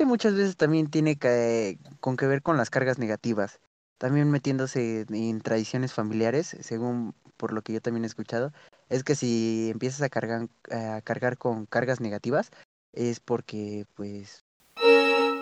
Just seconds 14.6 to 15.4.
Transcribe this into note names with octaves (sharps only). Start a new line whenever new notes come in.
C#4 A#4 E6